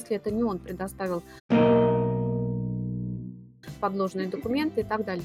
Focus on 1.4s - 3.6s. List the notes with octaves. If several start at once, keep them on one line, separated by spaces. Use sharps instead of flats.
B1 A#3 A#4 D#5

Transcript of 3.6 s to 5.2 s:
подложные документы и так далее.